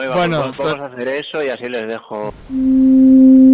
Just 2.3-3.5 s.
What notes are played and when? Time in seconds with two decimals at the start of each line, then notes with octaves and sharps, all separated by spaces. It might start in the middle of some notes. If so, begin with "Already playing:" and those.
2.51 C4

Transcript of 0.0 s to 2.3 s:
Eva, Bueno, pues vamos a hacer eso y así les dejo